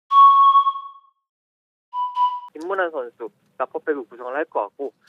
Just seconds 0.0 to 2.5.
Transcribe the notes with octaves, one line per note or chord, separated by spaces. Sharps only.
C#6
B5
B5